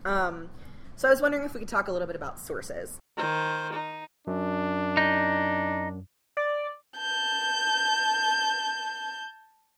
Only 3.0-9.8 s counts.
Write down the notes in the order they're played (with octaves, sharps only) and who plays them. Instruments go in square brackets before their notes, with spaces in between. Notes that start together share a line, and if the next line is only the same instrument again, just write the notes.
[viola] D#3 C5
D#4
[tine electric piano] F#2 [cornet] D4
[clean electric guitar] D#4
[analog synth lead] D5
[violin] A5 G6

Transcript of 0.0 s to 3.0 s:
Um, so I was wondering if we could talk a little bit about sources.